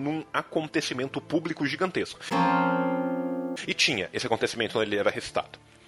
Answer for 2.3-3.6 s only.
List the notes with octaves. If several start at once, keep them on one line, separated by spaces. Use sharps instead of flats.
F3 A#3 C4 C#4 F4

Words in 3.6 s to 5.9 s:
E tinha esse acontecimento onde ele era recitado,